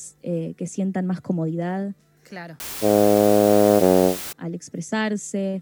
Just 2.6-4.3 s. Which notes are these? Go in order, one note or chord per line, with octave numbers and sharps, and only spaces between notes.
G#2
F#2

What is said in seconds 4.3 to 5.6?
al expresarse.